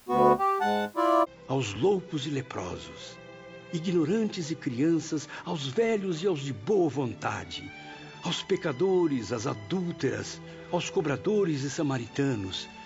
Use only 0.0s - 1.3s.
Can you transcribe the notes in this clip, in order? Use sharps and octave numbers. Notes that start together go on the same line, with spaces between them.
D2 B3 F#4
G4
G#2 F#5 A5
E4 F4 D5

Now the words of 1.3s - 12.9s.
aos loucos e leprosos, ignorantes e crianças, aos velhos e aos de boa vontade, aos pecadores, às adúlteras, aos cobradores e samaritanos,